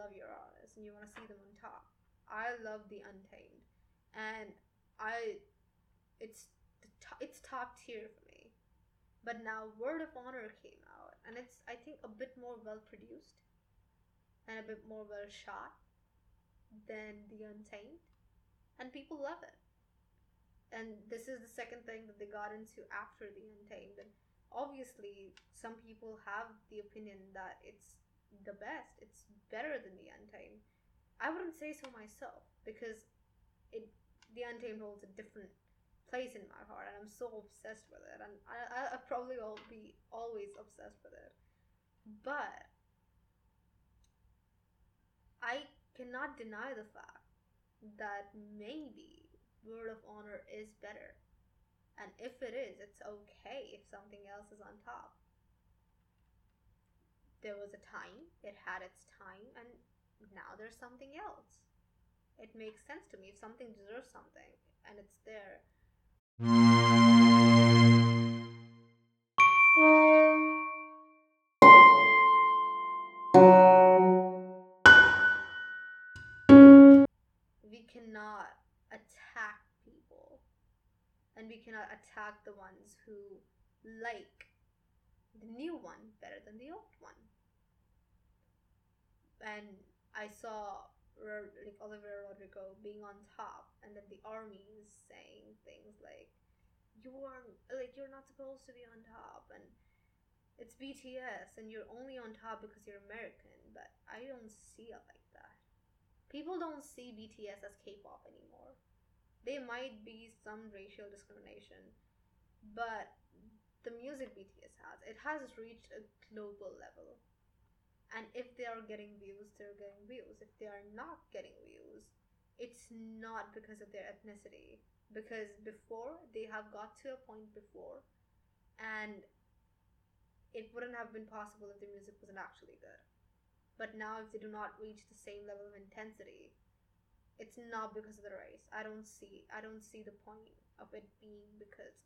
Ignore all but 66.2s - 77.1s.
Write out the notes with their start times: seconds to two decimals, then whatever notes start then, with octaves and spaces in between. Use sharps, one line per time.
66.38 A#2 C6
69.38 C#6 D7
69.78 D#4
71.62 C6
73.34 F#3
74.86 F#6
76.49 C#4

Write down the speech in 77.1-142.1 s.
we cannot attack people. And we cannot attack the ones who like the new one better than the old one. And I saw like Olivia Rodrigo being on top, and then the army is saying things like, "You are like you're not supposed to be on top," and it's BTS, and you're only on top because you're American. But I don't see it like that. People don't see BTS as K-pop anymore. There might be some racial discrimination, but the music BTS has, it has reached a global level. And if they are getting views, they're getting views. If they are not getting views, it's not because of their ethnicity. Because before, they have got to a point before, and it wouldn't have been possible if the music wasn't actually good. But now, if they do not reach the same level of intensity, it's not because of the race. I don't see. I don't see the point of it being because